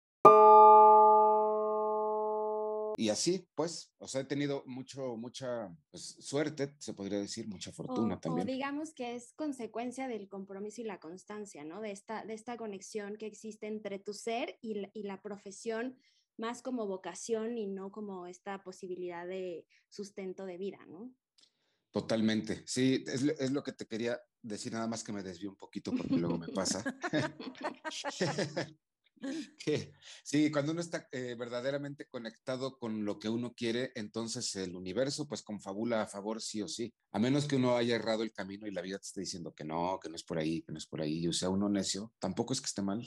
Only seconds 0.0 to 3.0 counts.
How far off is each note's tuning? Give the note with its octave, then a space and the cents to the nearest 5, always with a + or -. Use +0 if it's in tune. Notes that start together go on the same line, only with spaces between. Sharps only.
A3 -45 D6 +40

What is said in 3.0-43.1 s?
y así, pues, o sea, he tenido mucho, mucha pues, suerte, se podría decir, mucha fortuna o, también. o digamos que es consecuencia del compromiso y la constancia, ¿no? De esta, de esta conexión que existe entre tu ser y la, y la profesión más como vocación y no como esta posibilidad de sustento de vida, ¿no? Totalmente, sí, es, es lo que te quería decir, nada más que me desvío un poquito porque luego me pasa. que sí, cuando uno está eh, verdaderamente conectado con lo que uno quiere, entonces el universo pues confabula a favor sí o sí, a menos que uno haya errado el camino y la vida te esté diciendo que no, que no es por ahí, que no es por ahí, o sea, uno necio, tampoco es que esté mal